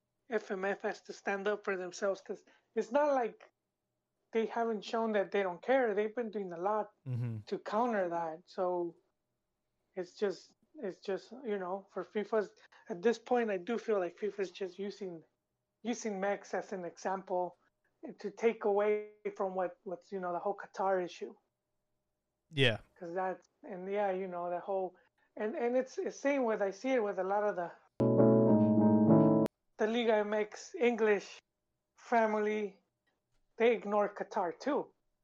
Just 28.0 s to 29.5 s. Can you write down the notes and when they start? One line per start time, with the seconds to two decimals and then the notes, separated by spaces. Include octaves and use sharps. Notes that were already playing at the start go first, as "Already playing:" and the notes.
Already playing: B2 A3 C#4 E4
28.17 B2 A3 C#4 E4
28.47 A2 G#3 D#4
28.77 A2 G#3 D#4
29.07 D#3 A3 C#4 E4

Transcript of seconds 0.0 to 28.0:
FMF has to stand up for themselves because it's not like they haven't shown that they don't care. They've been doing a lot Mhm. to counter that. So it's just it's just you know for FIFA's at this point, I do feel like FIFA's just using using Mex as an example to take away from what what's you know the whole Qatar issue Yeah. because that's and yeah, you know the whole and and it's it's same with I see it with a lot of the